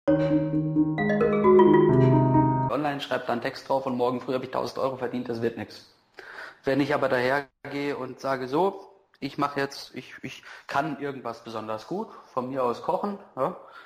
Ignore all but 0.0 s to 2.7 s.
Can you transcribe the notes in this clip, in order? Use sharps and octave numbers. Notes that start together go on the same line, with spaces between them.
D#3 C#5
D#3
D#3
D#3
G#3 F5
D#5
G#3 A#4
G#4
G#3 F#4
F4
D#3
F4
C3
D#4
D#4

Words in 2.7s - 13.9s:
online, schreibe dann Text drauf und morgen früh habe ich 1000 Euro verdient, das wird nichts. Wenn ich aber dahergehe und sage so, ich mache jetzt, ich, ich kann irgendwas besonders gut, von mir aus kochen, ja,